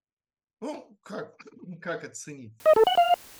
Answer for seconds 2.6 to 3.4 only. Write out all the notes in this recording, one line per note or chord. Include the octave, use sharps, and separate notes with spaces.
D#5
A4
F#5
F5